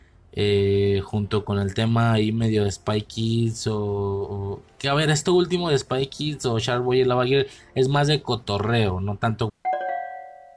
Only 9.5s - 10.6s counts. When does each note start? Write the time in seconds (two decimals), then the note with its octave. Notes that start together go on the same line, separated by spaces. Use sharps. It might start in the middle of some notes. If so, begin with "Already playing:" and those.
9.65 F#5
9.73 D5
9.81 C#5
9.89 F5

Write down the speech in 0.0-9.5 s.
Eh, junto con el tema ahí medio de Spy Kids o, que a ver esto último de Spy Kids o Sharkboy y Lava Girl es más de cotorreo no tanto